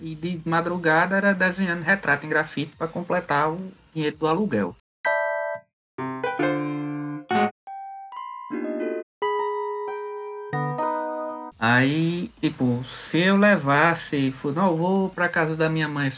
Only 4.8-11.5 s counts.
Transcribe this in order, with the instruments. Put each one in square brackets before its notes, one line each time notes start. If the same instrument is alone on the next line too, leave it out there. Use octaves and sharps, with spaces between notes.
[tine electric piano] D5 E5 A5 B5 G6 B6
[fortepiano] C3
B4 G5
[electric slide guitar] D3 [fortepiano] F4 C5
[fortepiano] A2 [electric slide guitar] G#3 F#4
[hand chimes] G5
B5 C6
A#3 B3 D4 D#4 F4 G4
D#5
F4 F#4 A4
[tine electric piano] G#4 B5
[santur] A#5
G5
[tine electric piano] D3 A#6 [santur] B3
[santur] D#4 B4 [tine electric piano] D#5